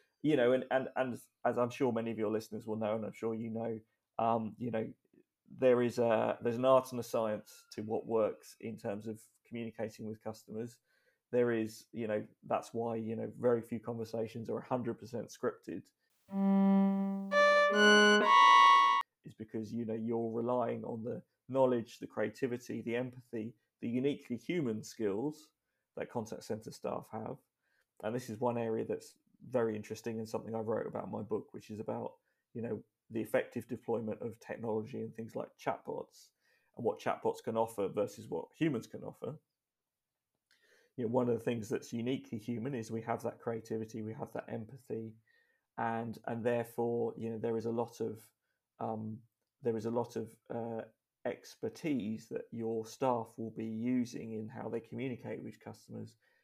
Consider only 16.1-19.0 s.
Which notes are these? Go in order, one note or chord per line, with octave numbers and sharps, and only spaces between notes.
G3
D5
G#3 F#6
A#5 B5 C#6